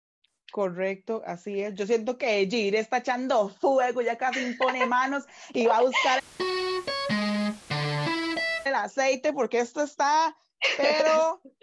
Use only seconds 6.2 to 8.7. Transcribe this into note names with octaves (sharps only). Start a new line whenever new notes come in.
F#4
C#5
G#3
D3
E4
E5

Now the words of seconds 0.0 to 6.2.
Correcto, así es. Yo siento que Gir está echando fuego, ya casi impone manos y va a buscar